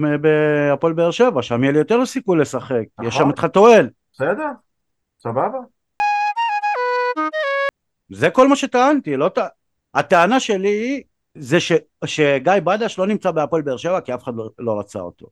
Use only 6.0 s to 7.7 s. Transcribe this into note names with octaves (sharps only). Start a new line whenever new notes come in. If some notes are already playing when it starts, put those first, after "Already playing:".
Already playing: G#5
A#5
G#5
G#5
B4
D#4
D#5
C#5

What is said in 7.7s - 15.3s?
זה כל מה שטענתי, לא ט... הטענה שלי היא זה ש, שגיא בדש לא נמצא בהפועל באר שבע כי אף אחד לא, לא רצה אותו.